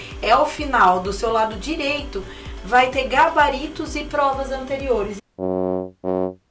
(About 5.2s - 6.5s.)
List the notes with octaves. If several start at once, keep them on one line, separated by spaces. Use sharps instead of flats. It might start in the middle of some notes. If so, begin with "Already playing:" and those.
F#2
F#2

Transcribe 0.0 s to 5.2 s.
é ao final do seu lado direito vai ter gabaritos e provas anteriores.